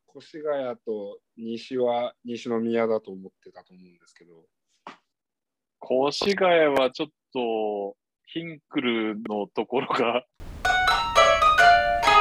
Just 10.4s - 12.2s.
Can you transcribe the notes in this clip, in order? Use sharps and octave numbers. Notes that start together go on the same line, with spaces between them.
F#5
A#5 E6
C#5 D5 E5
D#6
D5 F5 F#6
G#4 E5 G#5 A#5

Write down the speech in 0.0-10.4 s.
越谷と西は西宮だと思ってたと思うんですけど。越谷はちょっと、ヒンクルのところが